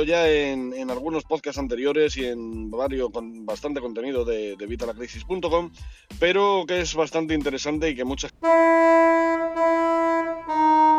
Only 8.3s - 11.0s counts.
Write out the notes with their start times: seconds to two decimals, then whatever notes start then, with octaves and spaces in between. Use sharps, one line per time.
8.43 E4
9.56 E4
10.48 D#4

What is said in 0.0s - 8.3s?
ya en, algunos podcasts anteriores y en varios, con bastante contenido de, de vitalacrisis.com, pero que es bastante interesante y que mucha